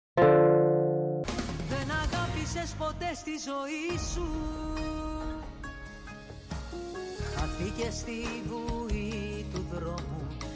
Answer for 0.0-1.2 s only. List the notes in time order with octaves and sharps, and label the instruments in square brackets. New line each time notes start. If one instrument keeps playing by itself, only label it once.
[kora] D3 F3